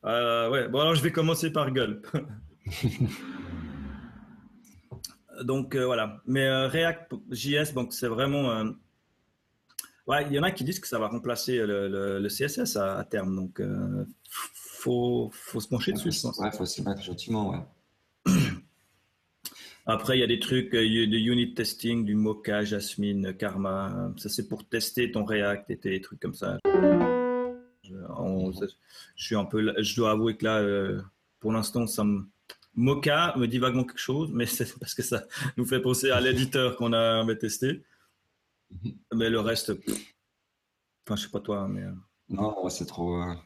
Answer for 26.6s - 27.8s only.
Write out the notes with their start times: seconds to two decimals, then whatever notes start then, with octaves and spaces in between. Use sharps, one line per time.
26.65 G4
26.74 F#3
26.83 D4
26.92 F3
27.01 B3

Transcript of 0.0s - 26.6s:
Euh, ouais, bon, alors je vais commencer par gulp. donc euh, voilà. Mais euh, React JS, donc c'est vraiment. Ouais, il y en a qui disent que ça va remplacer le, CSS à, terme. Donc, faut, faut se pencher dessus, je pense. Ouais, faut s'y mettre gentiment, ouais. Après, il y a des trucs euh, de unit testing, du Mocha, Jasmine, Karma. Ça, c'est pour tester ton React et des trucs comme ça.